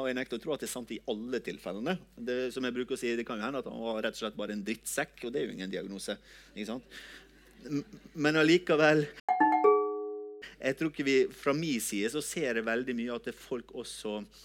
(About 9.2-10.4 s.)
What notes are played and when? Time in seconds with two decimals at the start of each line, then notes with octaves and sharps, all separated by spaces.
9.29 F#5
9.40 D#4
9.52 F#5
9.64 G#4